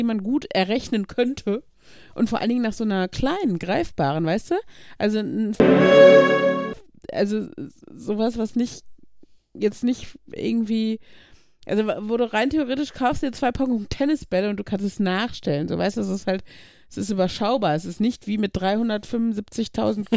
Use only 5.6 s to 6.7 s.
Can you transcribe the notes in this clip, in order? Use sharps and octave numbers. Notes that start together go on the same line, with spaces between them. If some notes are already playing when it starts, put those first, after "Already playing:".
Already playing: D3 F#3 A3 C4
C#5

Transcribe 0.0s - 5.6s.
man gut errechnen könnte. Und vor allen Dingen nach so einer kleinen, greifbaren, weißt du? Also,